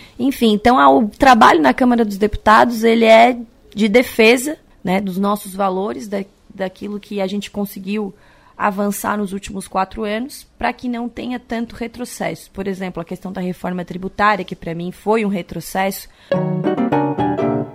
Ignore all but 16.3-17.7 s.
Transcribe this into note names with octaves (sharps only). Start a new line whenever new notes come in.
D#3 F#3 C#5
G3 D#4 F#4
G3 A#3 C4
C#3 D4 F#4 A#4 F#5 G#5
E2 B2 G3 D4 G#5
C2 A#2 D3 G4 E5